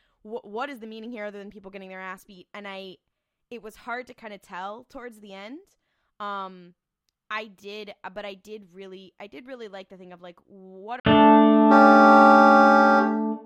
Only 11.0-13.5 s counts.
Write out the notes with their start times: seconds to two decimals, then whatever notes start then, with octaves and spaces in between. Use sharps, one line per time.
11.06 A3 D4
11.70 C#4 G4